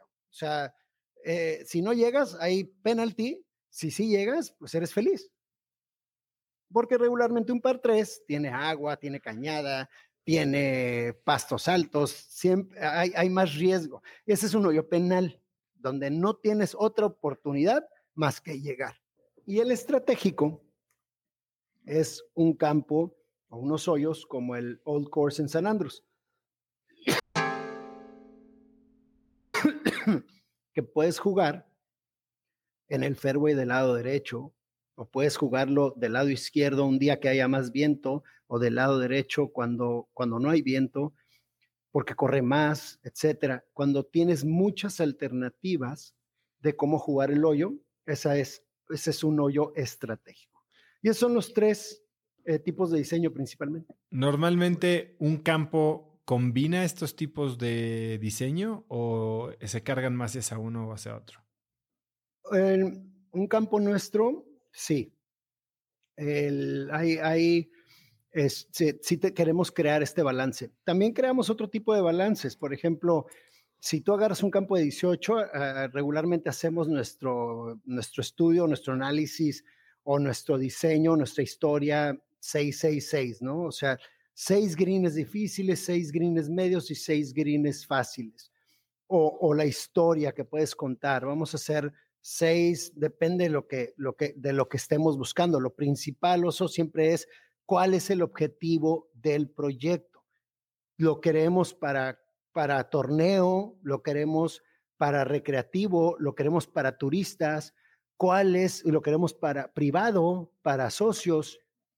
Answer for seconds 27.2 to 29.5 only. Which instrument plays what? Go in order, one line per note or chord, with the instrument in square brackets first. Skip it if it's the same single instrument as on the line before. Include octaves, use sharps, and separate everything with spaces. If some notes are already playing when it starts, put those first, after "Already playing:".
[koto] A3 C4 G4 G#4 C#5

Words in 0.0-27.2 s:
O sea, eh, si no llegas, hay penalty. Si sí llegas, pues eres feliz. Porque regularmente un par tres tiene agua, tiene cañada, tiene pastos altos, siempre hay, hay más riesgo. Ese es un hoyo penal, donde no tienes otra oportunidad más que llegar. Y el estratégico es un campo o unos hoyos como el Old Course en San Andrews,